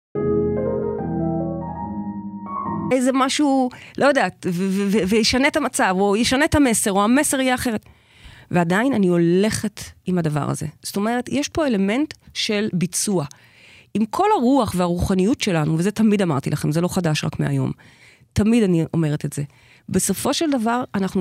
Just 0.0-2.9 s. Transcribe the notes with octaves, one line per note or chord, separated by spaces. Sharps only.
F1 E2 C#3 G#4
C5
A#4
G#4
A#4
E1 E2 E3 G3 G5
E5
C#5
A#5
G#5
A#5
G#1 G#2 G3
C#6
C6
G#1 E3 G3 A#5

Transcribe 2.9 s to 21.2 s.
איזה משהו, לא יודעת, וישנה את המצב, או ישנה את המסר, או המסר יהיה אחרת. ועדיין אני הולכת עם הדבר הזה. זאת אומרת, יש פה אלמנט של ביצוע. עם כל הרוח והרוחניות שלנו, וזה תמיד אמרתי לכם, זה לא חדש רק מהיום, תמיד אני אומרת את זה. בסופו של דבר, אנחנו